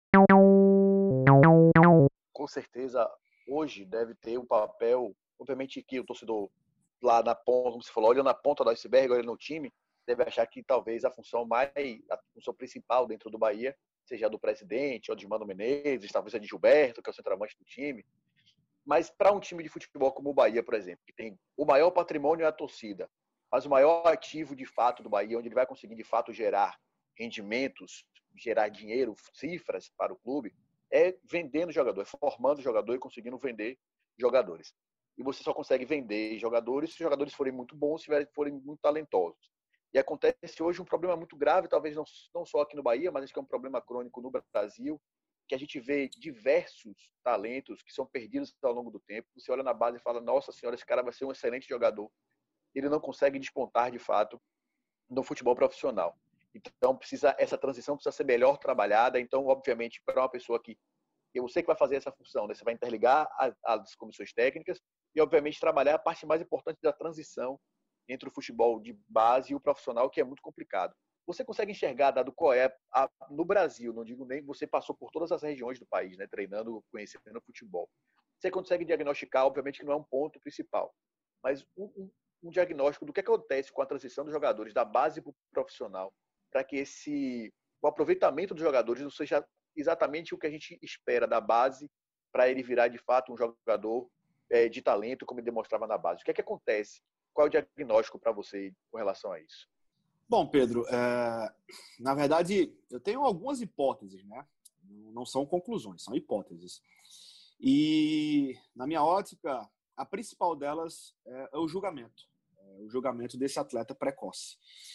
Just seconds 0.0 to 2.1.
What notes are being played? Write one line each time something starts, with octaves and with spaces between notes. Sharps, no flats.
G3
G3
C3
C#3
E3
E3
F3
E3
C#3